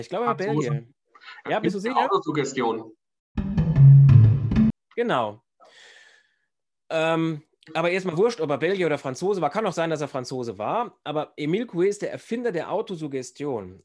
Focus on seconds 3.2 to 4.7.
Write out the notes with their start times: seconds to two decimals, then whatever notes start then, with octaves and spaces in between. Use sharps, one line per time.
3.37 G3
3.57 E3 F3
3.76 C#3
4.09 A2 D3
4.24 D#4
4.51 F#3 A3